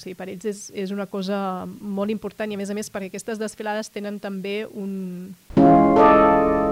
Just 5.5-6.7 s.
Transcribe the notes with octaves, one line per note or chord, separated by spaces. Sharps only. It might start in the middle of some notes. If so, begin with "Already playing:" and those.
E3 G#3 C#4 F4
A4 D5 D#5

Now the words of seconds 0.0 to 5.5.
O sigui, per ells és, és una cosa molt important i, a més a més, perquè aquestes desfilades tenen també un,